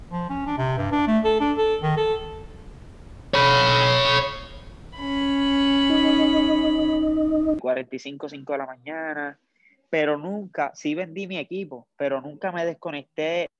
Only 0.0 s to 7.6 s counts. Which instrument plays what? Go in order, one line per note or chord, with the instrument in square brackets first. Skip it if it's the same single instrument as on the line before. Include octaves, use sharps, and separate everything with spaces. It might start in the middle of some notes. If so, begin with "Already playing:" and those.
[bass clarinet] F3
C#4
D4
C3
G2
D4
A3
A4
D4
A4
D#3
A4
[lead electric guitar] C#5 B5
[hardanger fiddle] C#4 B5
[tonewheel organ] D#4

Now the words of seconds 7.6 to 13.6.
45, 5 de la mañana, pero nunca, sí vendí mi equipo, pero nunca me desconecté